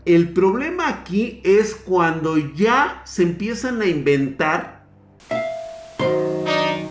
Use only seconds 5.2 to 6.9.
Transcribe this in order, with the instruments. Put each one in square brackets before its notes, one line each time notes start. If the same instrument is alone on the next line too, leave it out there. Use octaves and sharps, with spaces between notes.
[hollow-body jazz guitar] E5 F5
[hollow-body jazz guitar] F#2 C5 C6 [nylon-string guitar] D#3
[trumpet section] D4 D#4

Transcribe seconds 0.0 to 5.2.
El problema aquí es cuando ya se empiezan a inventar